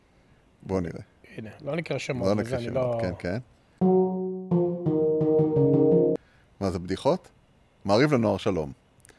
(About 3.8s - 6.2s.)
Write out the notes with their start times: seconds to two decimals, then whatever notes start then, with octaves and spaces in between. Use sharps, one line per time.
3.81 F#3
4.51 F3
4.86 D#3
5.21 D#3
5.39 D#3
5.56 C#3
5.73 D#3
5.91 F3